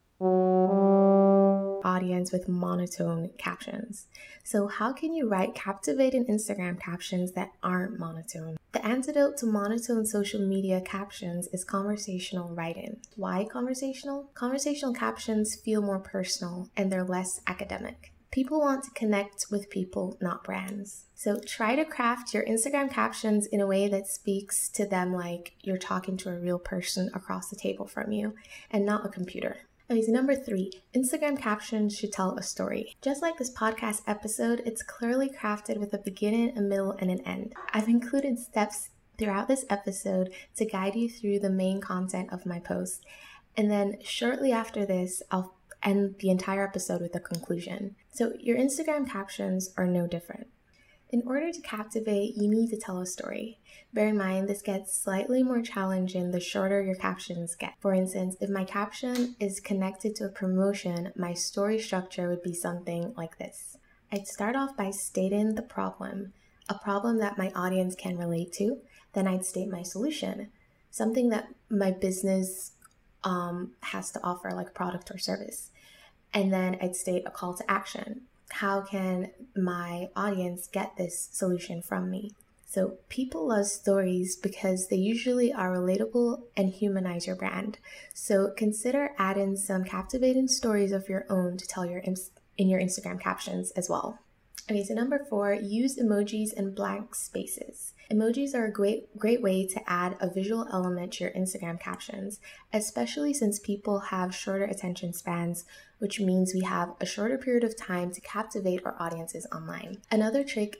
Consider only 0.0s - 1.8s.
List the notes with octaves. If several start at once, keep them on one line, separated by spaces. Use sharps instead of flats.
F#3
G3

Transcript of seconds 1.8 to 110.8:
audience with monotone captions. So, how can you write captivating Instagram captions that aren't monotone? The antidote to monotone social media captions is conversational writing. Why conversational? Conversational captions feel more personal and they're less academic. People want to connect with people, not brands. So try to craft your Instagram captions in a way that speaks to them like you're talking to a real person across the table from you and not a computer. Okay, number three, Instagram captions should tell a story. Just like this podcast episode, it's clearly crafted with a beginning, a middle, and an end. I've included steps throughout this episode to guide you through the main content of my post. And then shortly after this, I'll end the entire episode with a conclusion. So, your Instagram captions are no different. In order to captivate, you need to tell a story. Bear in mind, this gets slightly more challenging the shorter your captions get. For instance, if my caption is connected to a promotion, my story structure would be something like this I'd start off by stating the problem. a problem that my audience can relate to, then I'd state my solution, something that my business um, has to offer, like product or service. And then I'd state a call to action. How can my audience get this solution from me? So, people love stories because they usually are relatable and humanize your brand. So, consider adding some captivating stories of your own to tell your in your Instagram captions as well. Okay, so number four, use emojis and blank spaces. Emojis are a great, great way to add a visual element to your Instagram captions, especially since people have shorter attention spans, which means we have a shorter period of time to captivate our audiences online. Another trick